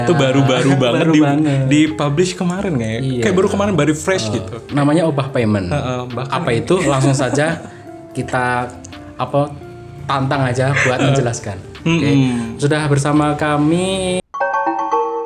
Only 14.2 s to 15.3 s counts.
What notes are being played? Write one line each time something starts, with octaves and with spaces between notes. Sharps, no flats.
C#6
C#5 G5 A#5
A5 C#6
E4 G5 A#5
A5 C#6
A#4 A5 C#6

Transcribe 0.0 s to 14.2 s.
Itu baru-baru banget Baru di, banget. di publish kemarin kayak. Iya. Kayak baru kemarin baru fresh gitu. Namanya obah payment. Heeh, bahkan Apa itu? Langsung saja kita apa tantang aja buat menjelaskan. Oke. Sudah bersama kami